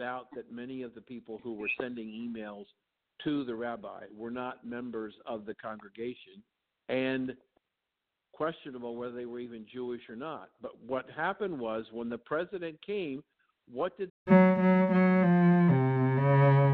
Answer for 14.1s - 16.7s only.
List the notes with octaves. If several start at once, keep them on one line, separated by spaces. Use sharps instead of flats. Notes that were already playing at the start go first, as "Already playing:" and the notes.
F#3
F#3
F#3
F3
C3
C#3